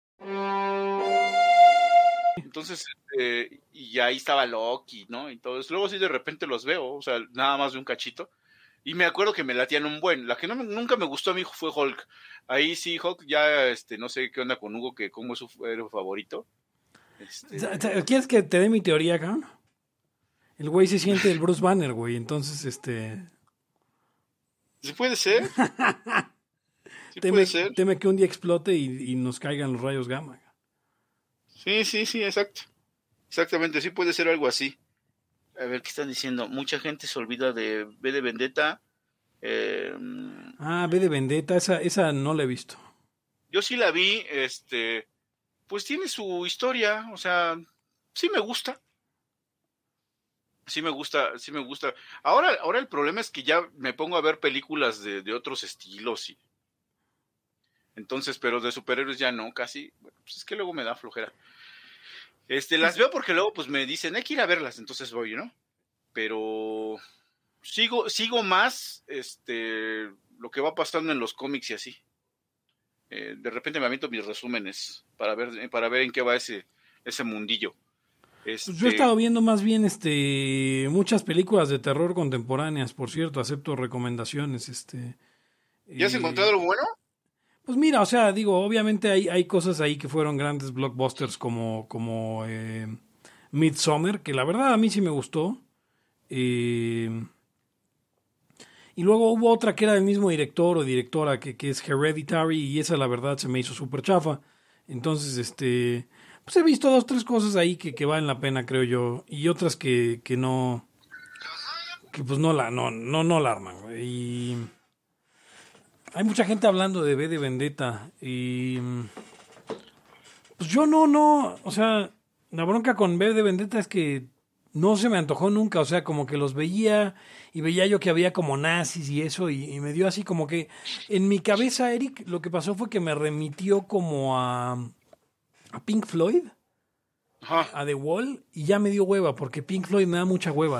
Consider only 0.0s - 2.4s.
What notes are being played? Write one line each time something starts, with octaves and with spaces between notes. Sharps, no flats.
G3
F5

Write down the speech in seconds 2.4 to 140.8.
entonces, eh, y ahí estaba Loki, ¿no? Eso. Luego sí de repente los veo, o sea, nada más de un cachito. Y me acuerdo que me latían un buen. La que no nunca me gustó a mí fue Hulk. Ahí sí, Hulk, ya, este, no sé qué onda con Hugo, que como es su héroe favorito. Este, ¿Quieres que te dé mi teoría, cabrón? El güey se siente el Bruce Banner, güey. Entonces, este. ¿Sí puede ser? Sí teme, puede ser. teme que un día explote y, y nos caigan los rayos gamma. Sí, sí, sí, exacto. Exactamente, sí puede ser algo así. A ver, ¿qué están diciendo? Mucha gente se olvida de B de Vendetta. Eh, Ah, ve de Vendetta, esa, esa no la he visto. Yo sí la vi, este, pues tiene su historia, o sea, sí me gusta. Sí me gusta, sí me gusta. Ahora, ahora el problema es que ya me pongo a ver películas de, de otros estilos y entonces, pero de superhéroes ya no, casi. Bueno, pues es que luego me da flojera. Este, las veo porque luego pues me dicen, hay que ir a verlas, entonces voy, ¿no? Pero sigo, sigo más este lo que va pasando en los cómics y así. Eh, de repente me aviento mis resúmenes para ver, para ver en qué va ese, ese mundillo. Pues yo he Este, estado viendo más bien este muchas películas de terror contemporáneas, por cierto, acepto recomendaciones, este. ¿Ya has eh, encontrado algo bueno? Pues mira, o sea, digo, obviamente hay, hay cosas ahí que fueron grandes blockbusters como, como eh, Midsommar, que la verdad a mí sí me gustó. Eh, y luego hubo otra que era del mismo director o directora que, que es Hereditary y esa la verdad se me hizo súper chafa. Entonces, este, pues he visto dos, tres cosas ahí que, que valen la pena, creo yo, y otras que, que no, que pues no la, no, no, no la arman. Y hay mucha gente hablando de B de Vendetta y mm, pues yo no, no, o sea, la bronca con B de Vendetta es que no se me antojó nunca, o sea, como que los veía y veía yo que había como nazis y eso y, y me dio así como que en mi cabeza, Eric, lo que pasó fue que me remitió como a, a Pink Floyd, Ajá. a The Wall y ya me dio hueva porque Pink Floyd me da mucha hueva,